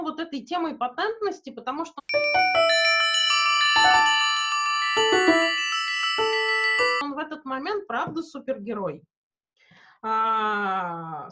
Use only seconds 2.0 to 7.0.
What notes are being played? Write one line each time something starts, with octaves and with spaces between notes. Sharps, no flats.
D5 D7
D7
F#5 D7
E5 E6
A6
D7
E6
F#7
D6
D6
A6
A5 A6
F#5
A5 D6
F#7
D6
F#7
D6
D6
B6
A4 F#7
F#4 B6
E4 B6
D6
E7
E6
B6
E6
A4 E6
B6
B6
B6
B4 D6